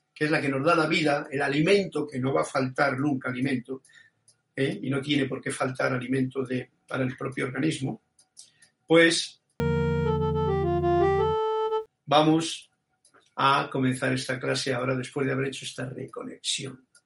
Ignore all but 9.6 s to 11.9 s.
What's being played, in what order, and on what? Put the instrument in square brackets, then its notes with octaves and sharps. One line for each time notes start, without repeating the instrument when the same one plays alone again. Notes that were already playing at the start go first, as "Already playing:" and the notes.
Already playing: [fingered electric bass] E2 D3 F3 A#3 [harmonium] A#4
[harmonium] A4
A4
A4
G4
F4
F4
G4
A4
A4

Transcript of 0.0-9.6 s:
que es la que nos da la vida, el alimento, que no va a faltar nunca alimento, ¿eh? y no tiene por qué faltar alimento de, para el propio organismo, pues